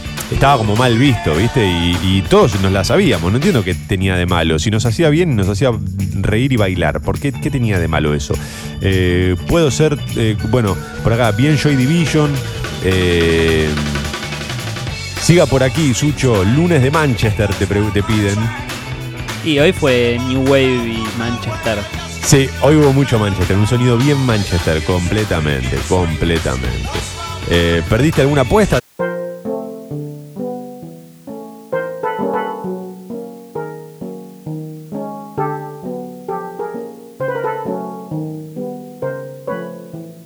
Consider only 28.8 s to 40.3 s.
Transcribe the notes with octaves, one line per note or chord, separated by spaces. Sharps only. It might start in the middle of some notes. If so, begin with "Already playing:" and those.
F3 A#4 C5
A3 C4
D3
G3 B3
E3
A3 C#4
E3 A#4 C5
A4 B4
G3 A#3 C#4
A4 B4
F#3
A#3 C#4
D#3 G#4 A#4
F#3 A#3 C#4
D#3
G#3 C#4
D3 G4 A4
F#3 B3
F3 G4 A4
G#4 A#4
A#3 C#4
C#3 C5
B4
A#4
A4 B4
F#3 A3 C#4
D#3
G3 B3
C#3 A#4 C5
F3 A3 C#4 B4 C#5
E3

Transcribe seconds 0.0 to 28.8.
estaba como mal visto, ¿viste? Y, todos nos la sabíamos. No entiendo qué tenía de malo. Si nos hacía bien, nos hacía reír y bailar. ¿Por qué, qué tenía de malo eso? Eh, puedo ser, eh, bueno, por acá, bien Joy Division. Siga por aquí, Sucho. Lunes de Manchester te, te piden. Y hoy fue New Wave y Manchester. Sí, hoy hubo mucho Manchester. Un sonido bien Manchester, completamente, completamente. Eh, ¿Perdiste alguna apuesta?